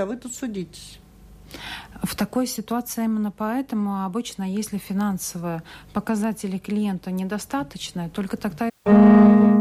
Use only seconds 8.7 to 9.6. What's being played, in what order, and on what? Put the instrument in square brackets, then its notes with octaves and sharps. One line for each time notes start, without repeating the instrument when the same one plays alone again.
[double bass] G#3 A#3